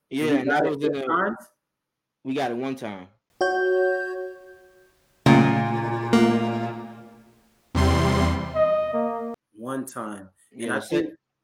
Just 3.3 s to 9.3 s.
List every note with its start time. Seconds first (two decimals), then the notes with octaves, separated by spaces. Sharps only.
3.41 F#4 C#5 G6
5.26 A#2 C#3 F#3 A3 A#3
6.13 A3 A#3 F4
7.74 E2 C3 G3 C6
8.55 D#5
8.94 A#3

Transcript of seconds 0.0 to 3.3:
Yeah, and that was in the, We got it one time.